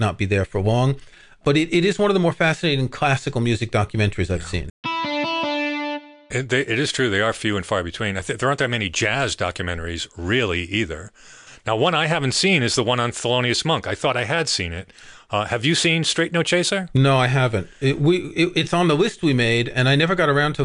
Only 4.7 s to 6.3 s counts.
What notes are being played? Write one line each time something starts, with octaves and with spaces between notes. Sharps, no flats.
E4
D4
E4
D4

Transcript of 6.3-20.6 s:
It, they, it is true; they are few and far between. Think there aren't that many jazz documentaries, really, either. Now, one I haven't seen is the one on Thelonious Monk. I thought I had seen it. Uh, have you seen Straight No Chaser? No, I haven't. It, we it, it's on the list we made, and I never got around to